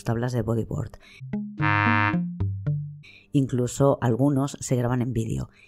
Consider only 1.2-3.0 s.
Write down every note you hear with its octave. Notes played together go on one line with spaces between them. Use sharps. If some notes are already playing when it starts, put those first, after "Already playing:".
Already playing: C3
G#3
G#2 D3
A#3
F3
G2
D3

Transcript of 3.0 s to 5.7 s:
Incluso algunos se graban en vídeo